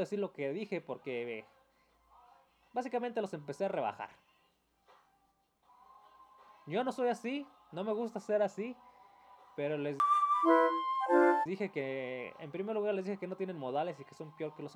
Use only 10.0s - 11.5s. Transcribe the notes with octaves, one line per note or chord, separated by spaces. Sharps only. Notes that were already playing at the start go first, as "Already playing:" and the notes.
Already playing: D6
B5
E4 B4 C6
G5
D4 F4 C5 A5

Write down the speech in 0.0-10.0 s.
decir lo que dije porque básicamente los empecé a rebajar. Yo no soy así, no me gusta ser así, pero les